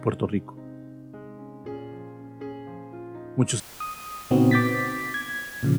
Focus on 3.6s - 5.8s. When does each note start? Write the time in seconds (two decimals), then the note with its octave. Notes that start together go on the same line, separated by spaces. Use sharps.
3.80 D#6
4.31 A#2 C#3 B3 C4 D#4 F#4
4.51 D6 G6 A6 B6
5.14 G#6
5.63 A#2 C#3 F3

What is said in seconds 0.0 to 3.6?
Puerto Rico. Muchos